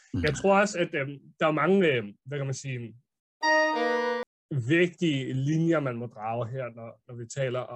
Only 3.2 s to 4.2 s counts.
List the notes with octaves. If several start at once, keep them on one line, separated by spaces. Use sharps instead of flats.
D#4 D#5 A#5
A#3 B4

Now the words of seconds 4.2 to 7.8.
vigtige linjer, man må drage her, når, når vi taler